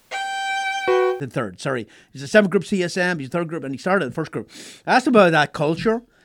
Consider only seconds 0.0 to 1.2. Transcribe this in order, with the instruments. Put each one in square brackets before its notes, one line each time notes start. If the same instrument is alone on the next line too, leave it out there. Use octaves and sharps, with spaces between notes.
[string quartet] G5
[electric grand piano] F#4 B4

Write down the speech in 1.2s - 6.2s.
and third. Sorry, he's the seventh group CSM. He's a third group, and he started the first group. I asked about that culture